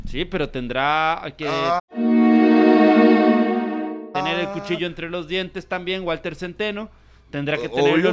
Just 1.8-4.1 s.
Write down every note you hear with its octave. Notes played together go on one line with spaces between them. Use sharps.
A3 A#3 D#4 F#4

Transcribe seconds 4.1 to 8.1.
tener el cuchillo entre los dientes también Walter Centeno. Tendrá que tenerlo.